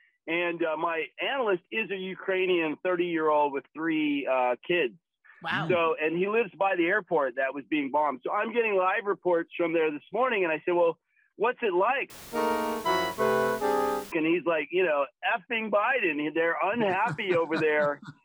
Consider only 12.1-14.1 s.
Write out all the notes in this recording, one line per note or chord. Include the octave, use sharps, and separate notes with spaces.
A3 A#3 D#4 G#4 A#4
F#2 F3 E4 F#4 A#4 B5
C3 A3 B4
G3 C4 D4 G#4